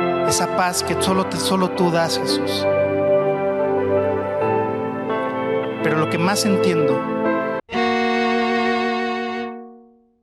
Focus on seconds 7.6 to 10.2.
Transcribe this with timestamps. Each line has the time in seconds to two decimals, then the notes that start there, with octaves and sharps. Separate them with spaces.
7.70 A#3 F#4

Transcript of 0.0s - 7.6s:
esa paz que solo, solo tú das, Jesús. Pero lo que más entiendo